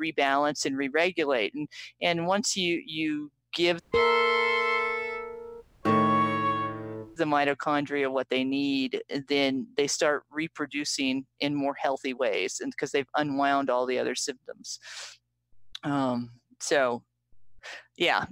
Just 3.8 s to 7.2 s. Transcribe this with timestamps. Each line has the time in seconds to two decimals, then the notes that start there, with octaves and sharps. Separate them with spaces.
3.94 A4 A#4 E5 C6
5.85 A2 D#3 A3 C#5 C#6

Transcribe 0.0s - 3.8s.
rebalance and re-regulate. And and once you you give